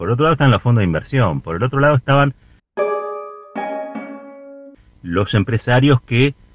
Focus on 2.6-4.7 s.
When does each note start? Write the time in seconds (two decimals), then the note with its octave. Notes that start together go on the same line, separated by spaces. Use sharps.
2.77 G#4 D5
3.55 C#4 D#5 G#5
3.95 C#4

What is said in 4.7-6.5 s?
los empresarios que